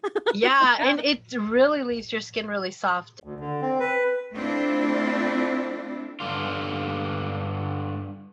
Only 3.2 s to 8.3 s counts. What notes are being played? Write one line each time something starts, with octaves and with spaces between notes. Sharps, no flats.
D2
D3
C4
B4
A3 C4 D4 E4 F4
G2 D3 F4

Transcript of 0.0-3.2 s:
Yeah, and it really leaves your skin really soft.